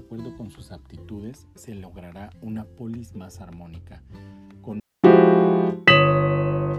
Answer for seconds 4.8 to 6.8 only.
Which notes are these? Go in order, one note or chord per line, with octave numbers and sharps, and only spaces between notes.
F3 G#3 E4 F#4 G4
G1 C#5 D#6 B6 E7 F#7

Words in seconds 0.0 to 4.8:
acuerdo con sus aptitudes, se logrará una polis más armónica, con